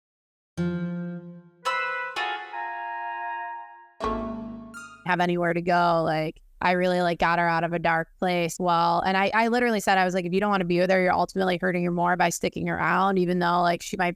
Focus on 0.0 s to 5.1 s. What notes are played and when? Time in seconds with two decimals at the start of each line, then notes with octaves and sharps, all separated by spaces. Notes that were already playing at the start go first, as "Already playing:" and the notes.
0.57 F3
1.65 B4 C5 B5 E6
2.16 F4 F#4 G#4 A4
2.53 F4 G#5 A#5
4.00 G#1 C#3 A3 A#3 E5
4.74 D#6 F6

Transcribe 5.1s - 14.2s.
have anywhere to go like i really like got her out of a dark place. Well and i i literally said i was like if you don't want to be with her you're ultimately hurting her more by sticking around even though like she might